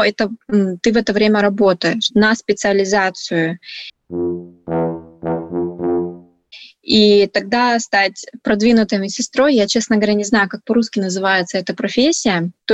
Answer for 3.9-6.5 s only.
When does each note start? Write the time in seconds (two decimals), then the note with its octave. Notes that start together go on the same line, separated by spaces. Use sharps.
4.10 F2
4.67 E2
5.22 E2
5.51 F2
5.79 F2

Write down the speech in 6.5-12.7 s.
И тогда стать продвинутой медсестрой, я, честно говоря, не знаю, как по-русски называется эта профессия. То